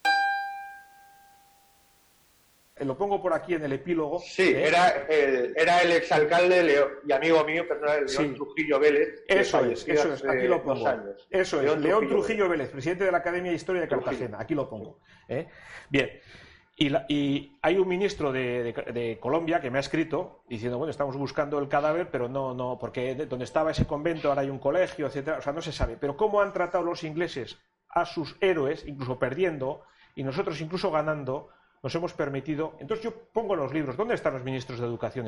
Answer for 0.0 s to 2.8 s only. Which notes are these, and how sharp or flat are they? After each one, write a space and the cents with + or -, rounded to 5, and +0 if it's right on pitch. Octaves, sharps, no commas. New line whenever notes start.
G5 +25